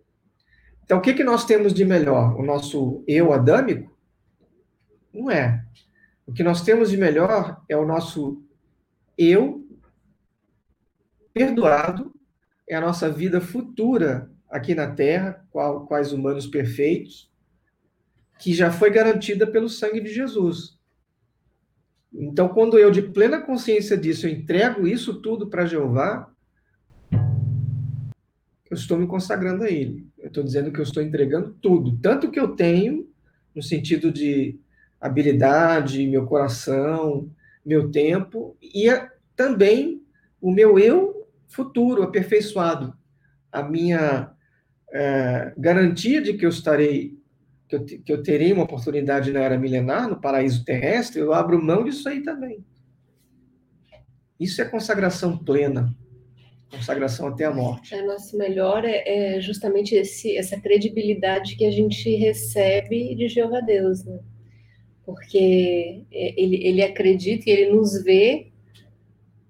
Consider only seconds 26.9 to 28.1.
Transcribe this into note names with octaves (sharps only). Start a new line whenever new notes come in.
G#2 B2 D3 G#3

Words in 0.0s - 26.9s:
Então, o que, que nós temos de melhor? O nosso eu adâmico? Não é. O que nós temos de melhor é o nosso eu perdoado, é a nossa vida futura aqui na Terra, qual, quais humanos perfeitos, que já foi garantida pelo sangue de Jesus. Então, quando eu, de plena consciência disso, entrego isso tudo para Jeová,